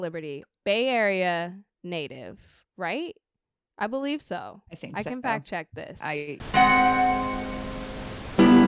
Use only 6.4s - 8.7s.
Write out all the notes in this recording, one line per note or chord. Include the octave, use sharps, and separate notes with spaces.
G#3 C4 F#5
G3 B3 E4